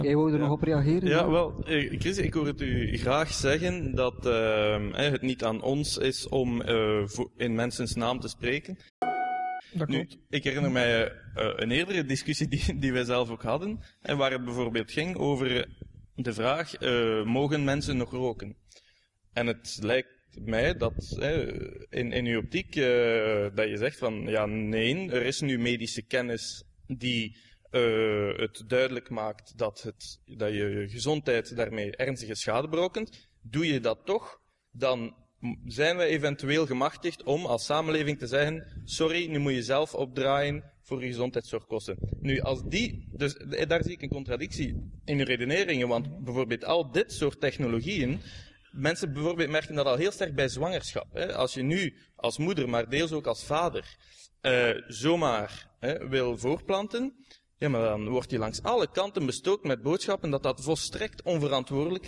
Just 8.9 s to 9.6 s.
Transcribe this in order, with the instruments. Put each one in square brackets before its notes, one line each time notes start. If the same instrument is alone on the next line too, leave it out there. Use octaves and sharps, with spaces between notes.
[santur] F#5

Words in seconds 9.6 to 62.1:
Dat nu, klopt. ik herinner mij uh, een eerdere discussie die, die wij zelf ook hadden, en waar het bijvoorbeeld ging over de vraag, mogen mensen nog roken? En het lijkt mij dat in, in uw optiek dat je zegt van ja nee, er is nu medische kennis die uh, het duidelijk maakt dat, het, dat je gezondheid daarmee ernstige schade berokkent. Doe je dat toch, dan zijn we eventueel gemachtigd om als samenleving te zeggen, sorry, nu moet je zelf opdraaien voor je gezondheidszorgkosten. Nu, als die, dus daar zie ik een contradictie in uw redeneringen, want bijvoorbeeld al dit soort technologieën, mensen bijvoorbeeld merken dat al heel sterk bij zwangerschap. Hè. Als je nu als moeder, maar deels ook als vader, uh, zomaar hè, wil voorplanten, ja, maar dan wordt hij langs alle kanten bestookt met boodschappen dat dat volstrekt onverantwoordelijk